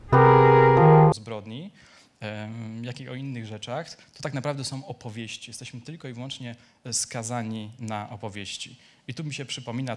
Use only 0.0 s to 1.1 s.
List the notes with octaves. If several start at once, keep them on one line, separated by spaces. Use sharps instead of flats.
C3 B3 G4 G#4 A#4
D#3 F3